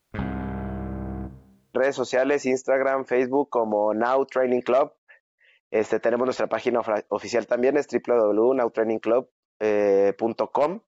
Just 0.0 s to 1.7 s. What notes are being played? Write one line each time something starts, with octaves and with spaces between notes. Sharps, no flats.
C2 G#2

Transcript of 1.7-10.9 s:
redes sociales, Instagram, Facebook como Now Training Club. Este, tenemos nuestra página oficial también, es www.nowtrainingclub.com.